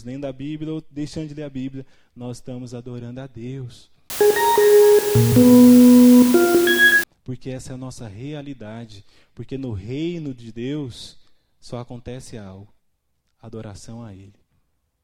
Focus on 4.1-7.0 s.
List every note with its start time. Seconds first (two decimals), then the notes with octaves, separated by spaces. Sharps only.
4.20 G#4
4.36 A#5
4.57 G#4
5.15 A#2
5.36 B3
6.34 F4
6.67 G#6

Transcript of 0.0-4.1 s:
Lendo a Bíblia ou deixando de ler a Bíblia, nós estamos adorando a Deus.